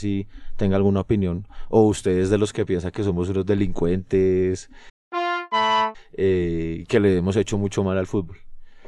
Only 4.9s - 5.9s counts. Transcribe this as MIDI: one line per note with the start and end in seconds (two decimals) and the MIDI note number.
5.12 5.38 65
5.53 5.84 57
5.53 5.84 83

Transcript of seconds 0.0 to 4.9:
si tenga alguna opinión. O usted es de los que piensa que somos unos delincuentes,